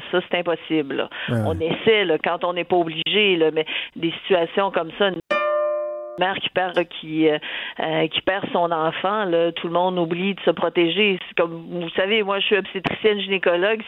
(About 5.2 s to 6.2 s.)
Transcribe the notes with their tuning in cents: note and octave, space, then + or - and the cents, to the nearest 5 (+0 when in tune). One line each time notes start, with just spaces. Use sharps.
F4 +0 D5 +30